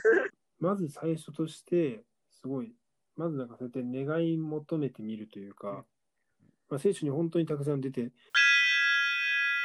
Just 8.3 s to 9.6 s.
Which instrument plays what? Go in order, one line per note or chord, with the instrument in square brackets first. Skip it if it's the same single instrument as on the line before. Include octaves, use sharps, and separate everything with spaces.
[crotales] F6 G6 G#6 B6 D#7 E7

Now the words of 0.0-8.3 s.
まず最初として、すごい、まずなんかそうやって願い求めてみるというか、まあ、聖書に本当にたくさん出て